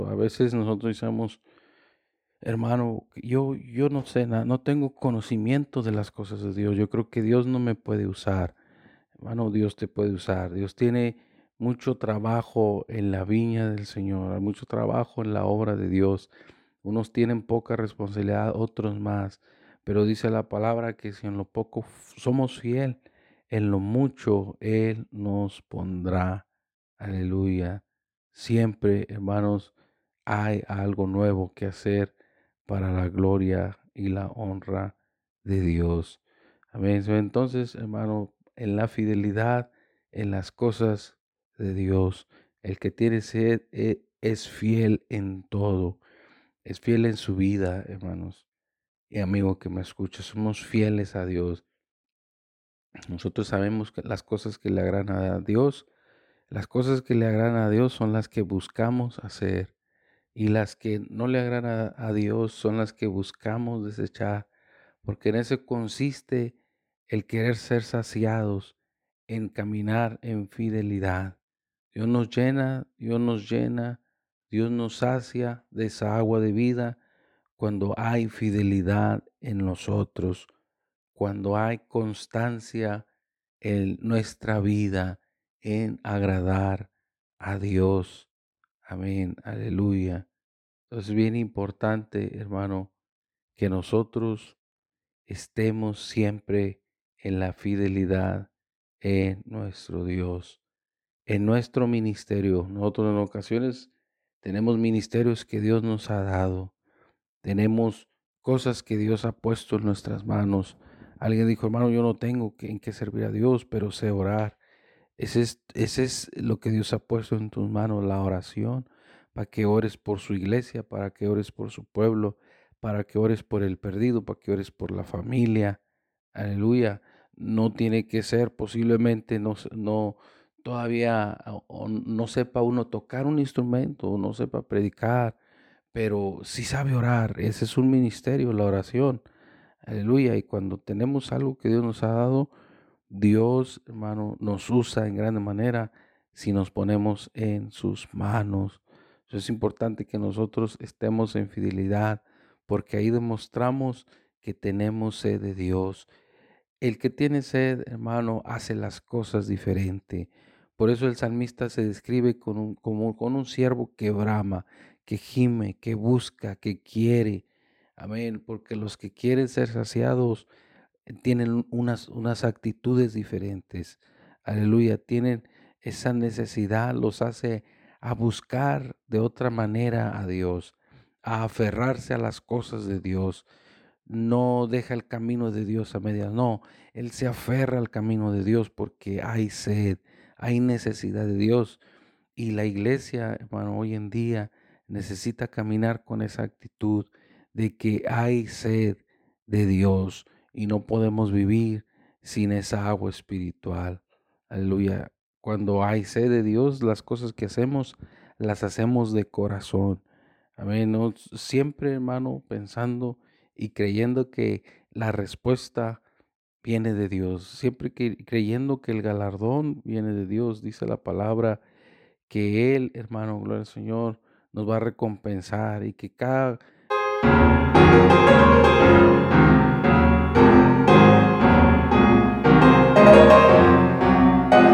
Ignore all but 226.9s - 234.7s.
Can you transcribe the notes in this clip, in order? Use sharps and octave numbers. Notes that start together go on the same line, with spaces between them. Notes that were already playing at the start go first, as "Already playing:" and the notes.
Already playing: G#4 C5
F1 D#2 C#3
F#1 F2 D#3 F#3 G#4
A#4
G#4 C5
D#2 C#3 G#3 C#5
C5
A#4
G#4 C5
F#1 F#2 C#3 F3 G#3
C#2 C3 D#3
D#2 C#3 F#3
F1 F2 C3 F3 G#3 A#4
G#1 G#2 D#3 F#3 G#4 C5
F1 D#2 C#3 F#3
C2 A#2 G#3 G#4
C2 C3 D#3 F#3 A#4
G#4 C5
D#2 C#3 F3 G#3 C5 D#5
D#5
A#4 C#5
C5 D#5
F2 C3 F#3
C2 C3 F#3
C3 F3 G#3 D#5 F#5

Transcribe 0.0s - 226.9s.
O a veces nosotros decimos, hermano, yo, yo no sé nada, no tengo conocimiento de las cosas de Dios. Yo creo que Dios no me puede usar. Hermano, Dios te puede usar. Dios tiene mucho trabajo en la viña del Señor, hay mucho trabajo en la obra de Dios. Unos tienen poca responsabilidad, otros más. Pero dice la palabra que si en lo poco somos fiel, en lo mucho Él nos pondrá. Aleluya. Siempre, hermanos, hay algo nuevo que hacer para la gloria y la honra de Dios. Amén. Entonces, hermano, en la fidelidad, en las cosas de Dios. El que tiene sed eh, es fiel en todo. Es fiel en su vida, hermanos. Y amigo que me escucha, somos fieles a Dios. Nosotros sabemos que las cosas que le agradan a Dios, las cosas que le agradan a Dios son las que buscamos hacer. Y las que no le agradan a Dios son las que buscamos desechar. Porque en eso consiste el querer ser saciados, en caminar en fidelidad. Dios nos llena, Dios nos llena, Dios nos sacia de esa agua de vida cuando hay fidelidad en nosotros, cuando hay constancia en nuestra vida en agradar a Dios. Amén, aleluya. Entonces es bien importante, hermano, que nosotros estemos siempre en la fidelidad en nuestro Dios en nuestro ministerio. Nosotros en ocasiones tenemos ministerios que Dios nos ha dado. Tenemos cosas que Dios ha puesto en nuestras manos. Alguien dijo, hermano, yo no tengo en qué servir a Dios, pero sé orar. Ese es, ese es lo que Dios ha puesto en tus manos, la oración, para que ores por su iglesia, para que ores por su pueblo, para que ores por el perdido, para que ores por la familia. Aleluya. No tiene que ser posiblemente, no, no, todavía no sepa uno tocar un instrumento, no sepa predicar, pero sí sabe orar. Ese es un ministerio, la oración. Aleluya. Y cuando tenemos algo que Dios nos ha dado, Dios, hermano, nos usa en grande manera si nos ponemos en sus manos. es importante que nosotros estemos en fidelidad, porque ahí demostramos que tenemos sed de Dios. El que tiene sed, hermano, hace las cosas diferente. Por eso el salmista se describe con un, como con un siervo que brama, que gime, que busca, que quiere. Amén. Porque los que quieren ser saciados eh, tienen unas, unas actitudes diferentes. Aleluya. Tienen esa necesidad, los hace a buscar de otra manera a Dios, a aferrarse a las cosas de Dios. No deja el camino de Dios a medias, no, Él se aferra al camino de Dios porque hay sed, hay necesidad de Dios. Y la iglesia, hermano, hoy en día necesita caminar con esa actitud de que hay sed de Dios y no podemos vivir sin esa agua espiritual. Aleluya. Cuando hay sed de Dios, las cosas que hacemos las hacemos de corazón. Amén. siempre, hermano, pensando y creyendo que la respuesta viene de Dios. Siempre que, creyendo que el galardón viene de Dios. Dice la palabra que Él, hermano, gloria al Señor, nos va a recompensar y que cada